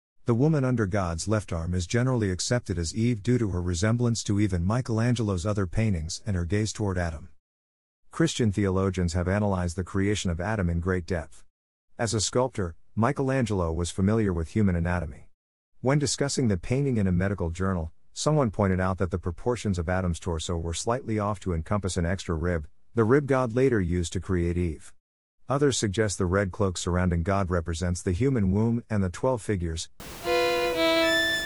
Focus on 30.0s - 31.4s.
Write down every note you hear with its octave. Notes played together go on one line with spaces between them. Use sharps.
F4 B4
E4
A6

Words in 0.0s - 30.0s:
The woman under God's left arm is generally accepted as Eve due to her resemblance to even Michelangelo's other paintings and her gaze toward Adam. Christian theologians have analyzed the creation of Adam in great depth. As a sculptor, Michelangelo was familiar with human anatomy. When discussing the painting in a medical journal, someone pointed out that the proportions of Adam's torso were slightly off to encompass an extra rib, the rib God later used to create Eve. Others suggest the red cloak surrounding God represents the human womb and the 12 figures,